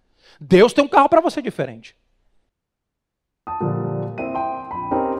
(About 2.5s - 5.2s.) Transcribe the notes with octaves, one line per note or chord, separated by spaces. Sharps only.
A5 D#6
A#2 D3 F3 G3 D4
C4 E4 E5 D#7
G5 C6
A#1 B5
C4 C#4 D#4 G4 A#4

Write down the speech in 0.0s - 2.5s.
Deus tem um carro para você diferente.